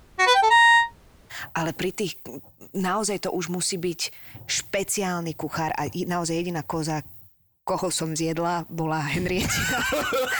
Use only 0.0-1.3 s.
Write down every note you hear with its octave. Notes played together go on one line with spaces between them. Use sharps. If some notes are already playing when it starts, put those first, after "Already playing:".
F#4
B4
G5
A4
A#5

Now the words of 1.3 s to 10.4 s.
ale pri tých, naozaj to už musí byť špeciálny kuchár a naozaj jediná koza, koho som zjedla, bola Henrietina.